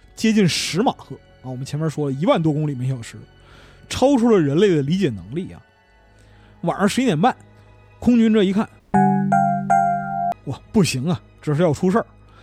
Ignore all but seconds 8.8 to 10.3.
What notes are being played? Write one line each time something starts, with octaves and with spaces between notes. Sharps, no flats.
D3 G3 F#5 G#5
F5 G5
F5 G5